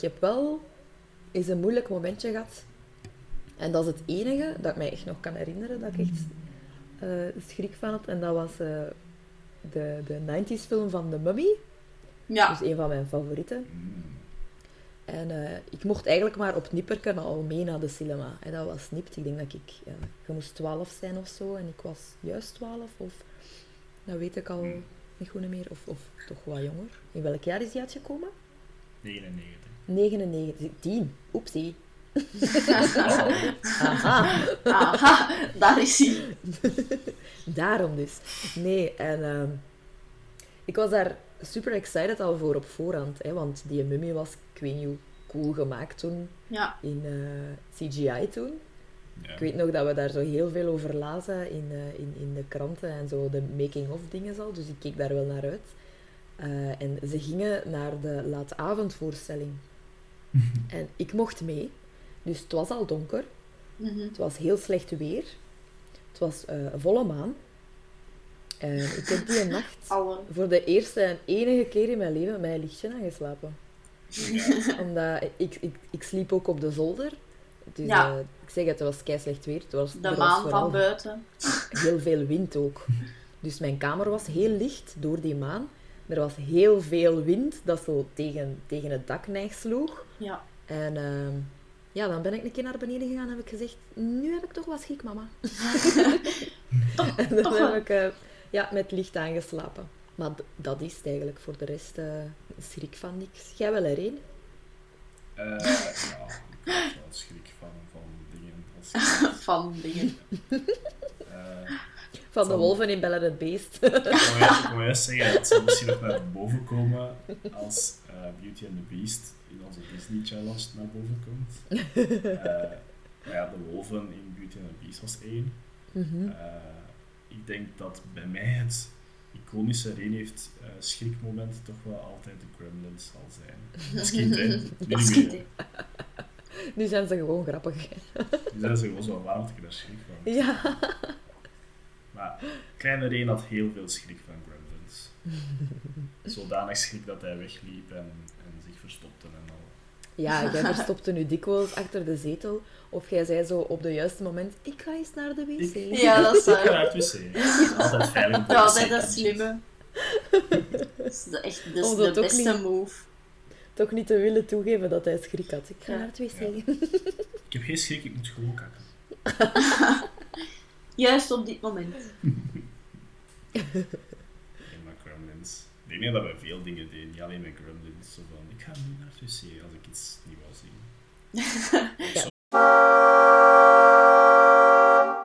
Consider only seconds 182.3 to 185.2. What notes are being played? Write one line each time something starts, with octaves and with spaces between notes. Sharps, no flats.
A#3 C#4 G4